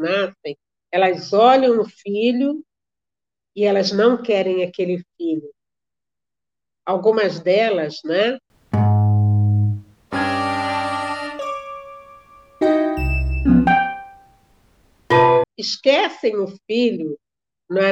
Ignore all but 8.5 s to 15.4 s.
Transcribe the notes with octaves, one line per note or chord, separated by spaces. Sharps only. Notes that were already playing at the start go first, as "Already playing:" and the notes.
G#2
G2 C#4 D4 D5 D#5 G5 F6 G#6
C#5 D6
D#4 E4 F#4 D#5 G5
C2 E7
F3 B3 C#4
G5
C3 F4 B4 A5